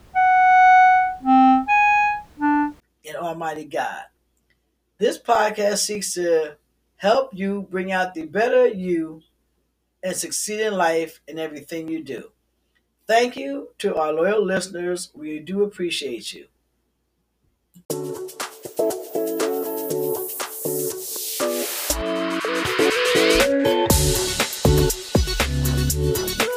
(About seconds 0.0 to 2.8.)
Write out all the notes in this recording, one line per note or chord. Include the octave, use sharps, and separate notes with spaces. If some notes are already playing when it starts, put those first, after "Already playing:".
F#5
C4
G#5
D4